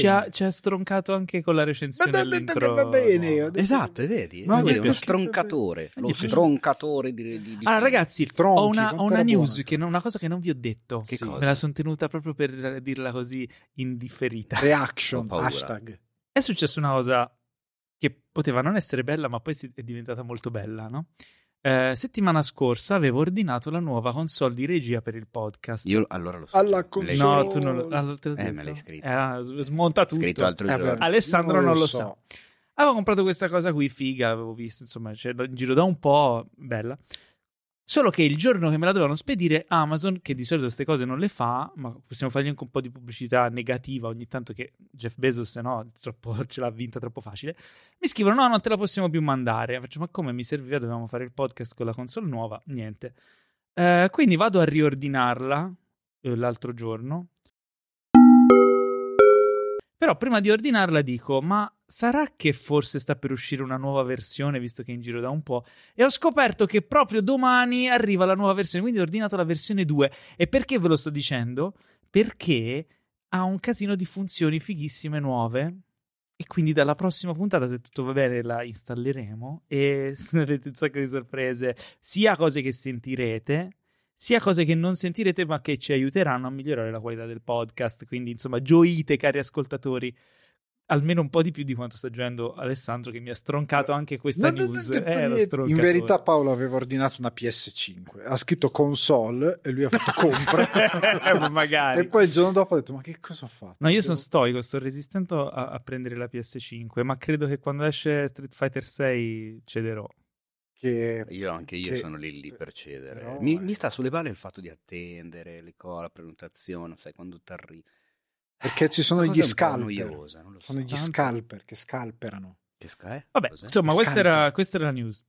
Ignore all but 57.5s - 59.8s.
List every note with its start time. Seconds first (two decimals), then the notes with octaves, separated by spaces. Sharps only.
58.15 B3
58.50 G4
59.19 G#4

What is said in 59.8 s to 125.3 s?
Però prima di ordinarla dico, ma sarà che forse sta per uscire una nuova versione, visto che è in giro da un po'? E ho scoperto che proprio domani arriva la nuova versione, quindi ho ordinato la versione 2. E perché ve lo sto dicendo? Perché ha un casino di funzioni fighissime nuove. E quindi dalla prossima puntata, se tutto va bene, la installeremo. E avete un sacco di sorprese, sia cose che sentirete, sia cose che non sentirete, ma che ci aiuteranno a migliorare la qualità del podcast. Quindi, insomma, gioite, cari ascoltatori. almeno un po' di più di quanto sta giocando Alessandro che mi ha stroncato anche questa non- news. Eh, in verità Paolo aveva ordinato una PS5 ha scritto console e lui ha fatto compra Ma magari. e poi il giorno dopo ha detto ma che cosa ho fatto No, io sono Devo- stoico, sto resistendo a, a prendere la PS5, ma credo che quando esce Street Fighter 6 cederò. Che Io anche io Che- sono lì lì per cedere. però, mi, eh. mi sta sulle balle il fatto di attendere le cose, la prenotazione, sai quando ti arriva. perché ci sono Questa gli scalper noiosa, non lo sono so. gli Tanto- scalper che scalperano Che sca- eh? Vabbè, Cos'è? insomma, questa era, questa era la news.